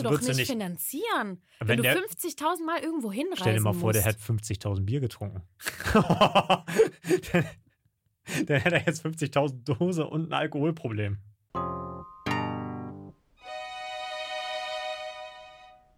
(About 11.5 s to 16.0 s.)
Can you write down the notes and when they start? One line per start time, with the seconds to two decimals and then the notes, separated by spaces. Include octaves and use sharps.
11.55 F2 C3 C#4 C6 D#6
12.26 G2 B2 D3 A#5
13.42 D#5 F#5 B5 D#6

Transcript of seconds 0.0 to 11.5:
doch nicht, nicht- finanzieren. Wenn Wenn, du der- 50.000 Mal irgendwo hinreisen Stell dir mal vor, der musst. hätte 50.000 Bier getrunken. Dann hätte er jetzt 50.000 Dose und ein Alkoholproblem.